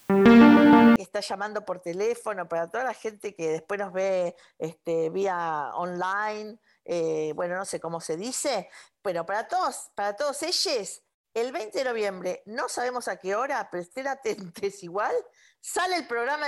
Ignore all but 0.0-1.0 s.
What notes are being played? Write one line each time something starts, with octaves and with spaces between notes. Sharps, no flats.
G3
A#3
D4
D4
A#3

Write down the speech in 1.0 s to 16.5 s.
que está llamando por teléfono, para toda la gente que después nos ve este, vía online, eh, bueno, no sé cómo se dice, pero para todos, para todos ellos, el 20 de noviembre, no sabemos a qué hora, pero estén atentos igual, sale el programa